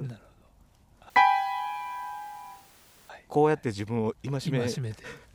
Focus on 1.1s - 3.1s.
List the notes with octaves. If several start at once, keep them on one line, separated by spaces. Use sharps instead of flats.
G5 G#5 B5 B6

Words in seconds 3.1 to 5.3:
はい。こうやって自分を戒め今閉めて。